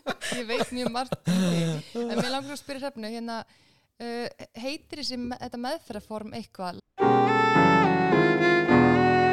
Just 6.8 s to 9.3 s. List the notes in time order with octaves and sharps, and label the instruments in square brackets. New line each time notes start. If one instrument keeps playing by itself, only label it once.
[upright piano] B2 G#3 C#4 F#4 A#4 [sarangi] G4
[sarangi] A4
[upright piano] F#2 C#3 E3 G3
[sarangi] F#4
[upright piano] D#3 G#3 C4 E4 G#4 [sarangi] F4
[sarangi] F4
[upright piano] E2 B2 G#3 B3 D4 [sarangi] F4
[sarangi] F#4